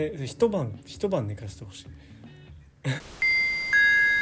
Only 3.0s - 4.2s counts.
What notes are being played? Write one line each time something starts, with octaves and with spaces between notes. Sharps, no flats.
C7
G#6